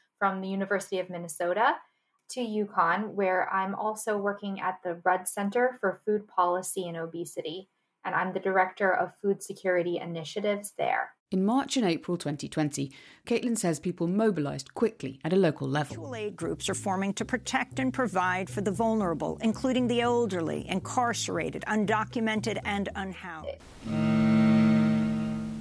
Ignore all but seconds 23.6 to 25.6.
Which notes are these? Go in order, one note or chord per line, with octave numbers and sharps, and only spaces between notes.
A2 D#3